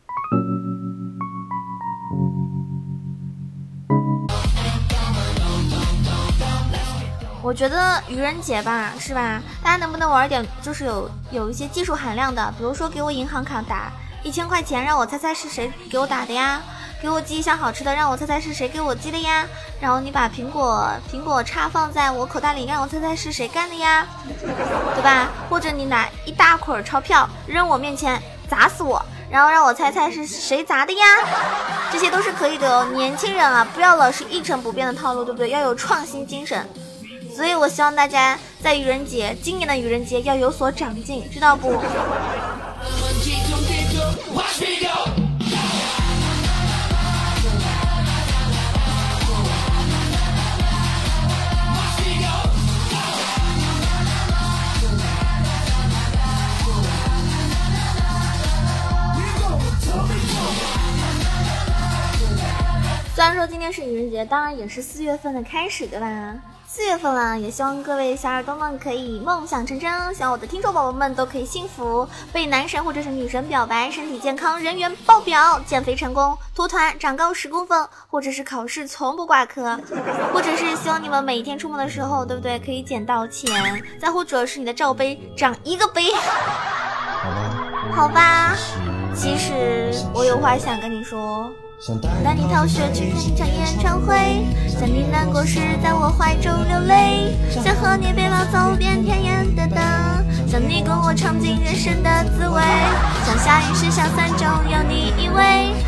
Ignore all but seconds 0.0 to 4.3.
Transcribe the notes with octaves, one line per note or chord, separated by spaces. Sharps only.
B5
C#6
D#6
A#2 F#3 C#4 E6
C#6
B5
A#5
F#2 C#3 F#3
C#3 G#3 D#4 B5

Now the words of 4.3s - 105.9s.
我觉得愚人节吧，是吧？大家能不能玩点就是有有一些技术含量的？比如说给我银行卡打一千块钱，让我猜猜是谁给我打的呀？给我寄一箱好吃的，让我猜猜是谁给我寄的呀？然后你把苹果苹果叉放在我口袋里，让我猜猜是谁干的呀？对吧？或者你拿一大捆钞票扔我面前砸死我，然后让我猜猜是谁砸的呀？这些都是可以的哦。年轻人啊，不要老是一成不变的套路，对不对？要有创新精神。所以我希望大家在愚人节，今年的愚人节要有所长进，知道不？当然也是四月份的开始，对吧？四月份了，也希望各位小耳朵们可以梦想成真，希望我的听众宝宝们都可以幸福，被男神或者是女神表白，身体健康，人缘爆表，减肥成功，脱团长高十公分，或者是考试从不挂科，或者是希望你们每天出门的时候，对不对？可以捡到钱，再或者是你的罩杯长一个杯，好吧？其实我有话想跟你说。想带你逃学去看一场演唱会，想你难过时在我怀中流泪，想和你背包走遍天涯的灯，想你跟我尝尽人生的滋味，想下雨时小伞中有你依偎，